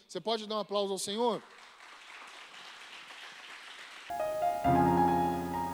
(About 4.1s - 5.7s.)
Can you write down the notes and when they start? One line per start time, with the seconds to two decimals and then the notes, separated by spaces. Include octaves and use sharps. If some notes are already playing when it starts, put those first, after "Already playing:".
Already playing: F5 G#5
4.20 D#5
4.42 F5
4.64 F2 C#3 F3 F5
4.75 G#5
4.86 A#5
4.97 G#5
5.08 G#5
5.54 A#5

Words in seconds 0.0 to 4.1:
Você pode dar um aplauso ao Senhor?